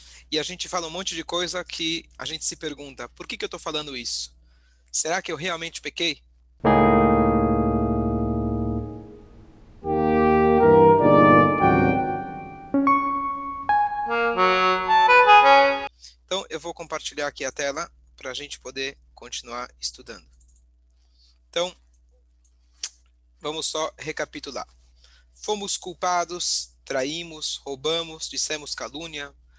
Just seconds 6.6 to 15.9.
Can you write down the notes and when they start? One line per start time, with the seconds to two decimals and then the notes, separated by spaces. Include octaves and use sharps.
6.64 C#2 A2 A#3 D#4 G#4
9.84 D#2 A#3 G4
10.60 G2 E3 A#3 A#4
11.00 G1 A#2 D#4 G#4 D5
11.60 G#1 C#2 F#3 G3 F#4 G5
12.74 C#4
12.87 C#6
13.69 G#5
14.08 A#3
14.35 F#3
14.89 A5
15.08 B4
15.26 G#4
15.44 C#4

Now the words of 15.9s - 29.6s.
Então, eu vou compartilhar aqui a tela para a gente poder continuar estudando. Então, vamos só recapitular. Fomos culpados traímos, roubamos, dissemos calúnia,